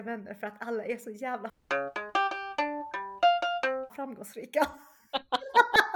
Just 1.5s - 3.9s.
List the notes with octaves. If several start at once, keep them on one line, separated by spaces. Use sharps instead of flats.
C#3
G#3
G4
G4
D4
G3
F5
F5
C4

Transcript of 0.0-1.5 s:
vänner för att alla är så jävla